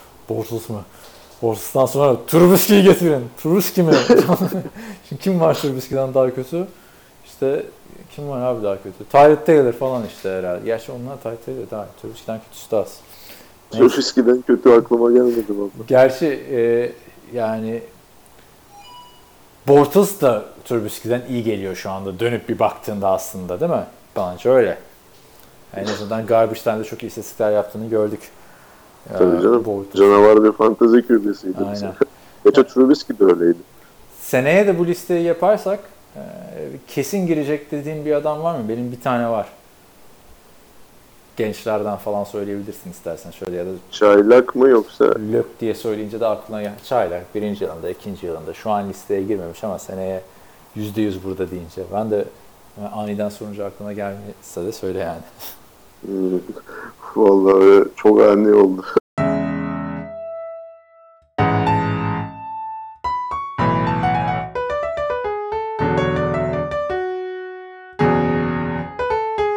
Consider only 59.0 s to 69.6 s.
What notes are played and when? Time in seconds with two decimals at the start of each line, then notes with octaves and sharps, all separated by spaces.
59.18 E2 C#3 G#3 E5
61.38 A1 G#2 E3 G#3 F#5
61.67 A5
63.04 B5
63.31 C#6
63.58 B1 A2 E3 B5
63.87 A5
64.03 F#5
64.15 G#5
64.28 F#5
64.55 B4
64.70 D5
64.83 E5
64.97 D5
65.10 B4
65.24 G#4
65.52 A4
65.79 E1 E2 D3 F#3 A4
65.97 C#5
66.16 D5
66.34 E5
66.53 D5
66.71 D5
66.90 F#4
67.99 F#1 E2 B2 G#4
68.99 B4
69.10 A4
69.38 G#4